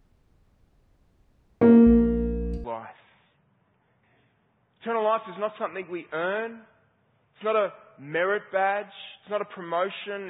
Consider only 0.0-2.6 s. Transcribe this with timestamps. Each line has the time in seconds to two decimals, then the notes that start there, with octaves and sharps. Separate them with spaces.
1.61 A#3
1.86 A#1